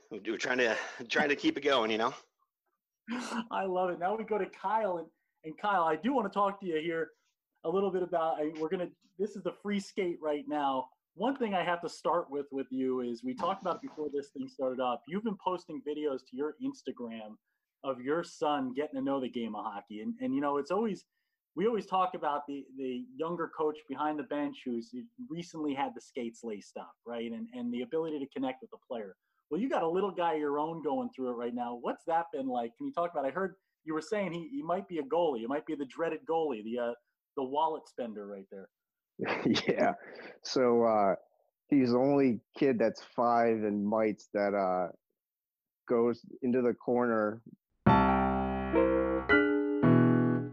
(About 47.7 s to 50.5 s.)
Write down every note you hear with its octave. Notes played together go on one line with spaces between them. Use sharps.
C2 A5
G5
E4 A#4 C5
D4 G#4 F6 F#6 B6
B2 E3